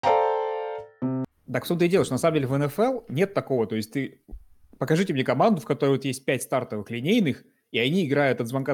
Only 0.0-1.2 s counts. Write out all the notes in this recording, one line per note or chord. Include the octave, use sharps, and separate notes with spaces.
A4 C5 D5 F5 G5 A#5
C3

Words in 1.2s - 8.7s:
Так в том-то и дело, что на самом деле в НФЛ нет такого, то есть ты покажите мне команду, в которой вот есть пять стартовых линейных, и они играют от звонка